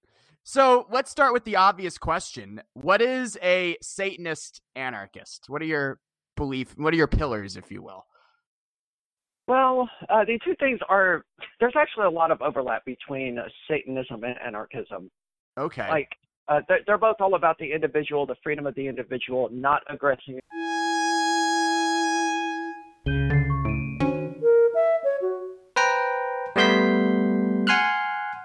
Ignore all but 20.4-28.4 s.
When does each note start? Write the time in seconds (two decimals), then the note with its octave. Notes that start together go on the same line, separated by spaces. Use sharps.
20.53 E4 G#5
23.06 C#2 C#3 G6 D#7 G7
23.30 D3 A6 C7
23.50 C#6
23.65 A2 D7 D#7
24.00 D#3 C#4 D4 F#4 C5 D#7
24.43 A#4
24.75 E5
25.04 C#5
25.22 F#4
25.76 B4 C5 G5 A#5
26.56 G3 A3 B3 C6 G6 B6
27.67 F#5 G#5 C6 F6 F#6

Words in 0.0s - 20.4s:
So let's start with the obvious question. What is a Satanist anarchist? What are your belief? What are your pillars, if you will? Well, uh, the two things are there's actually a lot of overlap between Satanism and anarchism. Okay. Like uh, they're, they're both all about the individual, the freedom of the individual, not aggressing